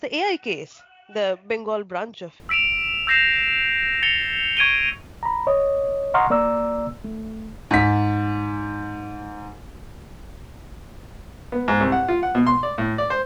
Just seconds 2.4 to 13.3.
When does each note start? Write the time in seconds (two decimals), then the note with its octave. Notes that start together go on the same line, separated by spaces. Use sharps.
2.49 E6 B6 D7 E7 F7
3.07 E6 G6 A#6 C7 E7 F7
4.03 A6 C#7 F7 G7
4.57 C#6 G#6 D7 D#7 G7
5.23 A#5 B5
5.47 C#5 D#5
6.14 D#5 F#5 A#5 C6 C#6 F6
6.30 A#3 D5 A#5 E6
7.04 A3
7.71 G#2 B6
11.52 B3
11.68 G#2
11.81 C2
11.92 F#5
12.08 F4
12.23 F#5
12.35 B2
12.47 C6
12.63 D5
12.78 A2
12.98 D5
13.10 C5